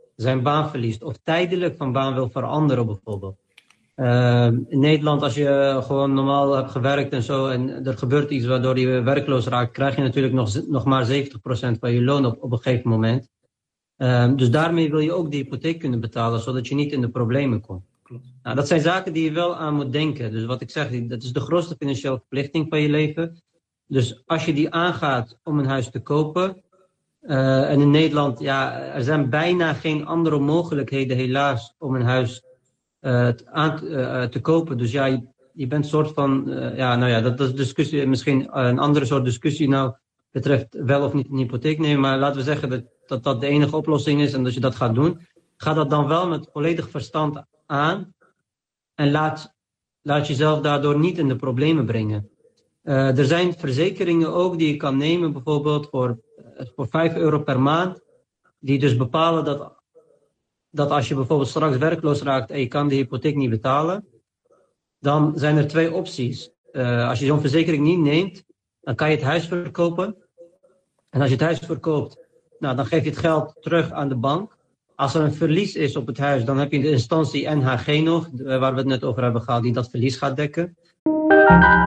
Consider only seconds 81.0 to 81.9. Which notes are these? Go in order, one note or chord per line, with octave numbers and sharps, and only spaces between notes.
D#4
G4 D#5 G5 G6
C#2 F3 G#5 A#5 F6
B5 F#6 G6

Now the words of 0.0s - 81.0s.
zijn baan verliest. Of tijdelijk van baan wil veranderen bijvoorbeeld. Uh, in Nederland, als je gewoon normaal hebt gewerkt en zo, en er gebeurt iets waardoor je werkloos raakt, krijg je natuurlijk nog, nog maar 70% van je loon op, op een gegeven moment. Uh, dus daarmee wil je ook die hypotheek kunnen betalen, zodat je niet in de problemen komt. Nou, dat zijn zaken die je wel aan moet denken. Dus wat ik zeg, dat is de grootste financiële verplichting van je leven. Dus als je die aangaat om een huis te kopen, uh, en in Nederland, ja, er zijn bijna geen andere mogelijkheden helaas om een huis aan uh, te kopen. Dus ja, je, je bent soort van, ja, nou ja, dat, is discussie, misschien een andere soort discussie nou betreft wel of niet een hypotheek nemen. Maar laten we zeggen dat, dat dat de enige oplossing is en dat je dat gaat doen. Ga dat dan wel met volledig verstand aan en laat, laat jezelf daardoor niet in de problemen brengen. Er zijn verzekeringen ook die je kan nemen, bijvoorbeeld voor, voor 5 euro per maand, die dus bepalen dat dat als je bijvoorbeeld straks werkloos raakt en je kan de hypotheek niet betalen, dan zijn er twee opties. Uh, als je zo'n verzekering niet neemt, dan kan je het huis verkopen. En als je het huis verkoopt, nou, dan geef je het geld terug aan de bank. Als er een verlies is op het huis, dan heb je de instantie NHG nog, waar we het net over hebben gehad, die dat verlies gaat dekken.